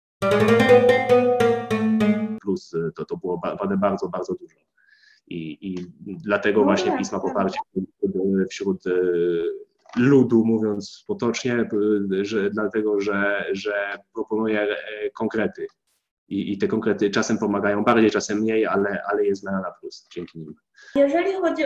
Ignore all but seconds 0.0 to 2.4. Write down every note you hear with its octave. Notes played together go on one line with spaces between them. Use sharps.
G3
G#3
A3
A#3
C4
B3
C4
B3
A#3
A3
G#3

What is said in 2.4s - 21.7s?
plus to, to było wady bardzo, bardzo dużo. I, i dlatego no właśnie pisma poparcia wśród, wśród ludu, mówiąc potocznie, że, dlatego że, że proponuje e, konkrety. I, I, te konkrety czasem pomagają bardziej, czasem mniej, ale, ale jest zmiana na plus dzięki nim. Jeżeli chodzi